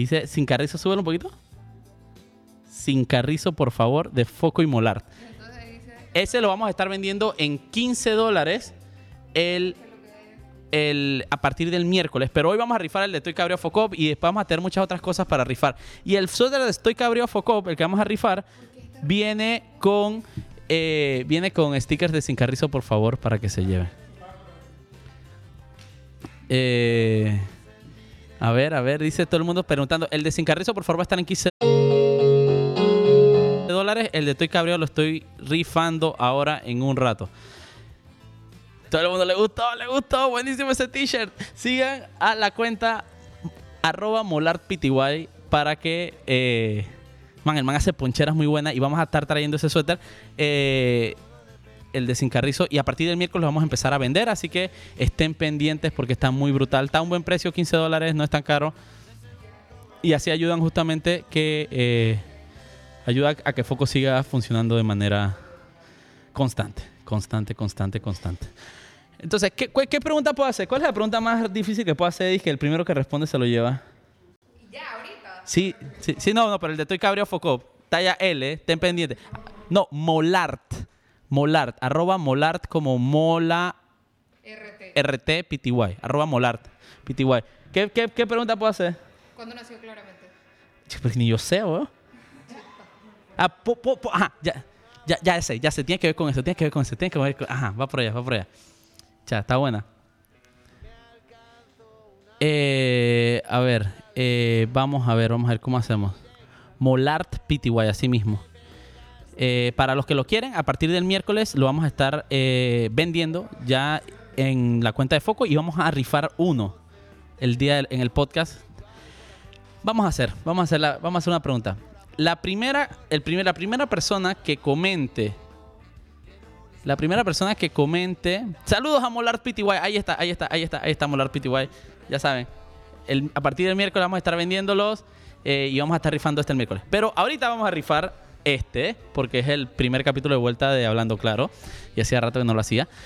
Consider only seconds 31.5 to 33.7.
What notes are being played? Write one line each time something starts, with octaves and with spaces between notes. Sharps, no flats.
C#3 A#3 A#4
C#3
C#3
F#2
F#3 G#3 G#4
C#3
F#2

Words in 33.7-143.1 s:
dólares. El de Estoy Cabreo lo estoy rifando ahora en un rato. Todo el mundo le gustó, le gustó. Buenísimo ese t-shirt. Sigan a la cuenta arroba molartpty para que... eh, man, el man hace poncheras muy buenas y vamos a estar trayendo ese suéter. eh, el de Sin Carrizo. Y a partir del miércoles lo vamos a empezar a vender. Así que estén pendientes porque está muy brutal. Está a un buen precio, 15 dólares, no es tan caro. Y así ayudan justamente que... eh, ayuda a que Foco siga funcionando de manera constante. Constante, constante, constante. Entonces, ¿qué, qué pregunta puedo hacer? ¿Cuál es la pregunta más difícil que puedo hacer? Que el primero que responde se lo lleva. Ya, ahorita. Sí, sí, sí, no, no, pero el de Toy Cabrio Focop, talla L, ten pendiente. No, Molart. Molart, arroba Molart como Mola RT. RT PTY, arroba Molart PTY. ¿Qué, qué, qué pregunta puedo hacer? ¿Cuándo nació claramente? Pues ni yo sé, weón. Ah, po- po- po- ajá, ya, ya, ya sé, ya sé, tiene que ver con eso, tiene que ver con eso, tiene que ver con... Ajá, va por allá, va por allá. Ya, está buena. Eh, a ver, eh, vamos a ver, vamos a ver cómo hacemos. Molart PTY, así mismo. Eh, para los que lo quieren, a partir del miércoles lo vamos a estar eh, vendiendo ya en la cuenta de Foco y vamos a rifar uno el día en el podcast. Vamos a hacer, vamos a hacer, vamos a hacer una pregunta. La primera, el primer, la primera persona que comente, la primera persona que comente, saludos a Molar PTY, ahí está, ahí está, ahí está, ahí está Molar PTY, ya saben. A partir del miércoles vamos a estar vendiéndolos eh, y vamos a estar rifando este el miércoles. Pero ahorita vamos a rifar este, porque es el primer capítulo de vuelta de Hablando Claro, y hacía rato que no lo hacía.